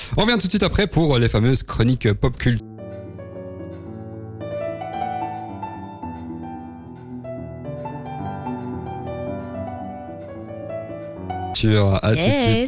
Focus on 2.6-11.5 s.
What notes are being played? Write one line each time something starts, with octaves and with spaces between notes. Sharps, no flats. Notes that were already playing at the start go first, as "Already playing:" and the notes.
Already playing: A2
F#2 D5
E3
C#5
F#2 C#5
E3 C#5
A2
A2
E3 D5
D5
E5
E3
F#5
A2 G5
F#5
E3 A5
G2
A5
G2
E2 A5
E3
G5
E3
B2
B2
E5
E2
D3 D5
A5
D3
G5
G2
G5
B2 A5
E2
G5
E2
D5
G2 D5
D5
G2 E5
F#5
G2
E3 D5
C#5
A2
D5
E3
E5
E3 D5
F#2
F#5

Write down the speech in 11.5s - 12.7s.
À tout de Yes.